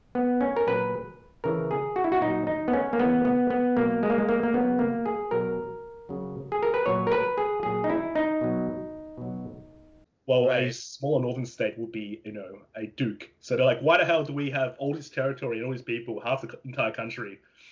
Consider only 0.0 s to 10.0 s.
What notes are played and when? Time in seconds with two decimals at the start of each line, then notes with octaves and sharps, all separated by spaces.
0.15 B3
0.41 C#4
0.56 A#4
0.67 A#2 F#3 B4
1.44 C#3 E3 A#4
1.71 G#4
1.96 F#4
2.04 E4
2.12 F#4
2.21 A#2 F#3 D#4
2.47 D#4
2.68 B3
2.73 C#4
2.93 A#3
2.99 C#3 E3 B3
3.25 B3
3.50 B3
3.77 B2 F#3 A#3
4.03 G#3
4.10 A#3
4.18 G#3
4.29 A#3
4.43 A#3
4.53 C#3 F#3 B3
4.79 A#3
5.06 G#4
5.31 B2 F#3 A#4
6.09 C#3 F#3
6.52 G#4
6.63 A#4
6.74 B4
6.86 A#2 F#3 C#5
7.07 A#4
7.12 B4
7.38 G#4
7.63 A#2 F#3 G#4
7.84 D#4
7.90 E4
8.15 D#4
8.41 B2 F#3
9.18 B2 F#3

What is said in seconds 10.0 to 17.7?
Well, right. a smaller northern state would be, you know, a duke. So they're like, why the hell do we have all this territory and all these people, half the entire country,